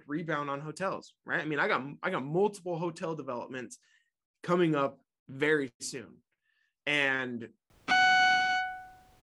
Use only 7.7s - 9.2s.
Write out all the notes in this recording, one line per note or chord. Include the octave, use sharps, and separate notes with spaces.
F#5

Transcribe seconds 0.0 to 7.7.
rebound on hotels, right? I mean, I got I got multiple hotel developments coming up very soon, and